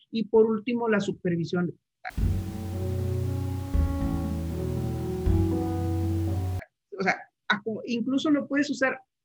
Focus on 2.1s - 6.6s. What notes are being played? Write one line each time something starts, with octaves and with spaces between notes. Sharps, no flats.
E2
F#2 A2
A2
B1
B1
C#4
C#4
E2 C#4
E2 A2
A2
B1
A2
F#3
F#2 E3
B3
E3
A2
A1